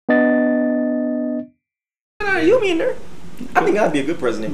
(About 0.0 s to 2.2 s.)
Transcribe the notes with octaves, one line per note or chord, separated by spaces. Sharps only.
B3 D4 D#5 A6